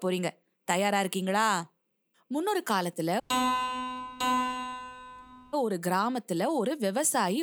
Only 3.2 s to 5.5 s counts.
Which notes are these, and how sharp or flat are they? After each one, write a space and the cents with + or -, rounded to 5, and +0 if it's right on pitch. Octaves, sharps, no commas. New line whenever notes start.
B3 +45
B3 +40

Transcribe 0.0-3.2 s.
போறீங்க. தயாரா இருக்கீங்களா? முன்னொரு காலத்துல